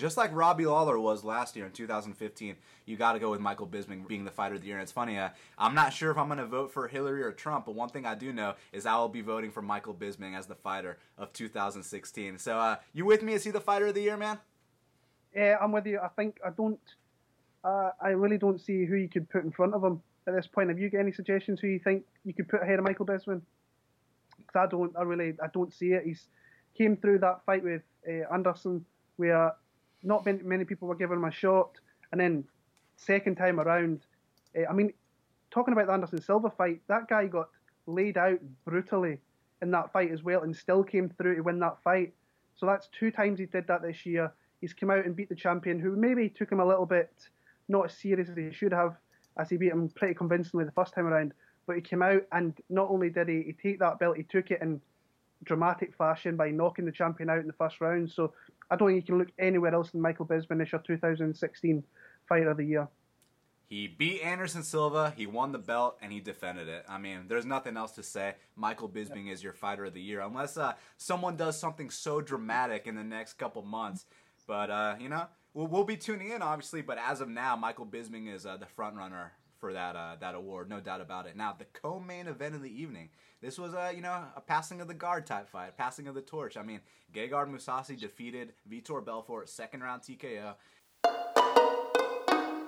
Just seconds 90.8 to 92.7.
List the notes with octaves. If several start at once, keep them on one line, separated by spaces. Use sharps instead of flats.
F5
D5 D#5 B5
B4 D#5 A#5
B4 C5
D#4 F#4